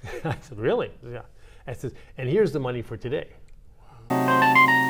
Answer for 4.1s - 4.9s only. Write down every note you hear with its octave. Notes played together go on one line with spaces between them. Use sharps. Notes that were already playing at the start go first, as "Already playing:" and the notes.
Already playing: C3 F#3 A3 D#4
C5
A5
C6
A#5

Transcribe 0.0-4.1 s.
I said, really? Yeah. I said, and here's the money for today.